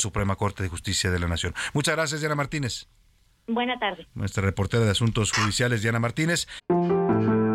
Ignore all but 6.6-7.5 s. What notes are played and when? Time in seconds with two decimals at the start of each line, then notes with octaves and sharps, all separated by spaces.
6.70 F3
6.90 G4
7.09 A2
7.28 A3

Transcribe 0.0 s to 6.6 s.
Suprema Corte de Justicia de la Nación. Muchas gracias, Diana Martínez. Buena tarde. Nuestra reportera de Asuntos Judiciales, Diana Martínez.